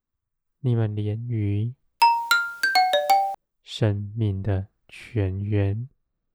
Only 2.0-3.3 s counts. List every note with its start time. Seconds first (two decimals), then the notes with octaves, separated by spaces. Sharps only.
2.02 A#5
2.31 F6
2.63 G6
2.75 F#5
2.93 D5
3.10 G5